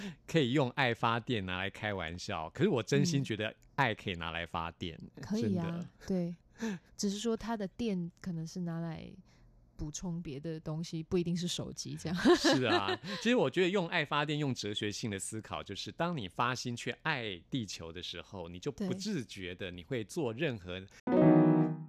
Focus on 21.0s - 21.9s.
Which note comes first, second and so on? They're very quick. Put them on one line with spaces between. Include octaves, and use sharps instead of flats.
B3 F#3 D#4 E3 D#3